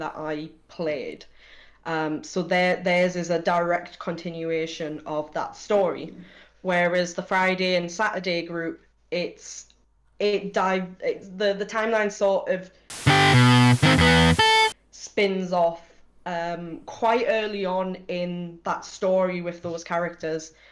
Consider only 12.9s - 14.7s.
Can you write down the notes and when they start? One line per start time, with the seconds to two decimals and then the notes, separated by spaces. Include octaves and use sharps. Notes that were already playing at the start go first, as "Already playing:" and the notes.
13.07 D3 G4
13.33 B2
13.83 D#3 C4
13.98 E2 B3
14.39 A4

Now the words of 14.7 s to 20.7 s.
spins off um, quite early on in that story with those characters.